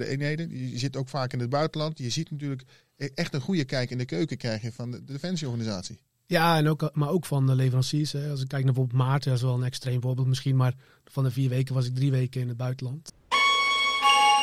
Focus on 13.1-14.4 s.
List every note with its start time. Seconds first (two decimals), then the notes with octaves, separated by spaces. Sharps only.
13.32 C#6
14.04 G#5 C#6 F7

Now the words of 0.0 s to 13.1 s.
de eenheden. Je zit ook vaak in het buitenland. Je ziet natuurlijk e- echt een goede kijk in de keuken krijg je van de, de defensieorganisatie. Ja, en ook, maar ook van de leveranciers. Hè. Als ik kijk naar bijvoorbeeld Maarten, dat is wel een extreem voorbeeld misschien. Maar van de vier weken was ik drie weken in het buitenland.